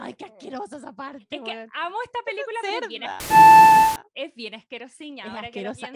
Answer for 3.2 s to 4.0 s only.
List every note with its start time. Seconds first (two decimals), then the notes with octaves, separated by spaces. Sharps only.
3.32 A5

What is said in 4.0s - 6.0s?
es bien. Es ahora que lo asquerosa.